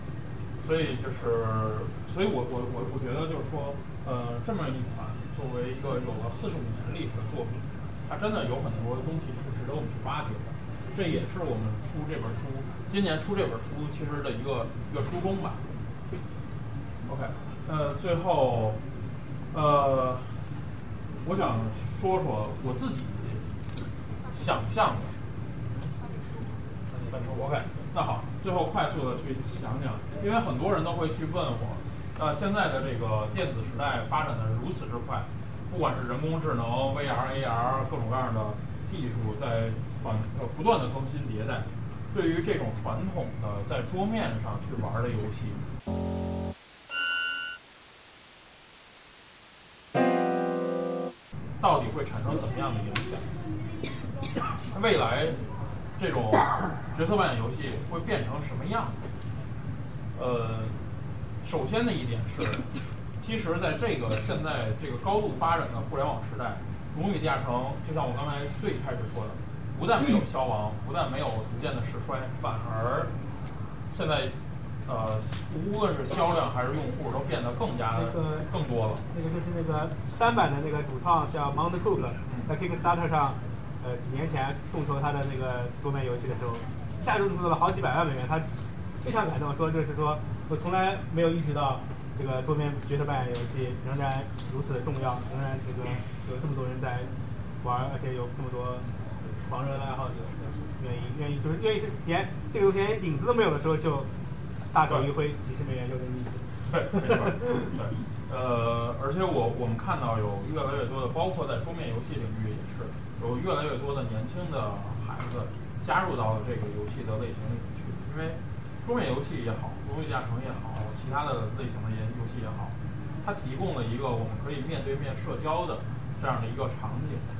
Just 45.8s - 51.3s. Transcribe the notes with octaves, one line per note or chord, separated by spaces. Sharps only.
F1
F6 F#6
F3 G3 B3 C4 D#5